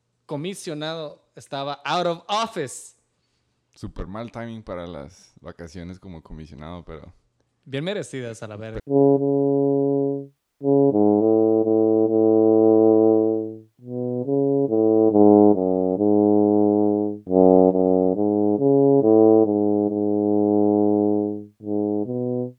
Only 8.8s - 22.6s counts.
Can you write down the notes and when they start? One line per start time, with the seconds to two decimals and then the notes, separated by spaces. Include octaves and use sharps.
8.90 C#3
9.19 C#3
10.63 C#3
10.92 G#2
11.21 A2
11.65 A2
12.08 A2
13.82 B2
14.26 C#3
14.69 A2
15.12 G#2
15.55 F#2
15.98 G#2
17.29 F#2
17.73 F#2
18.16 G#2
18.59 C#3
19.02 A2
19.46 G#2
19.90 G#2
21.63 G#2
22.06 B2